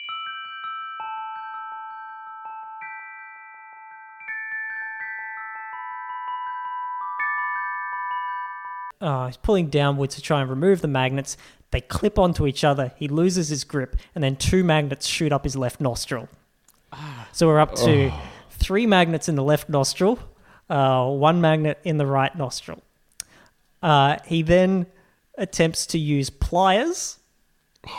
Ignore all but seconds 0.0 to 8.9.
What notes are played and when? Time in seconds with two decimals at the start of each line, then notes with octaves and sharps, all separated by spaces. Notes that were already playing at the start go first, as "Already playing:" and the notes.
Already playing: D7 F#7
0.09 E6
0.26 G6
0.45 G6
0.64 E6
0.82 G6
1.00 A5
1.18 A5
1.36 G6
1.54 E6
1.72 A5
1.91 G6
2.09 G6
2.27 E6
2.45 A5
2.63 A5
2.81 G6 B6 D7
3.00 A5
3.19 G6
3.36 A5
3.54 A5
3.73 A5
3.91 G6
4.09 E6
4.20 D7
4.28 E6 A6 C#7
4.46 G6
4.52 A6
4.64 A5
4.70 G6
4.76 A6
4.82 A5
5.00 G6 B6
5.19 A5
5.37 E6
5.55 A5
5.73 B5
5.91 G6
6.09 B5
6.28 B5
6.47 G6
6.65 B5
6.83 B5
7.01 D6
7.19 D6 A6 C#7
7.38 B5
7.56 G6
7.74 G6
7.93 B5
8.11 B5
8.28 G6
8.46 B5
8.65 B5